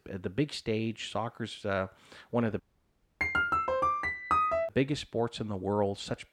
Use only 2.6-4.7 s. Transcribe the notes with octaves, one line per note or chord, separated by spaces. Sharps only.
C7
F6
E6
C5
D6
B6
D#6
E5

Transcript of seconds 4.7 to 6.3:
biggest sports in the world. Such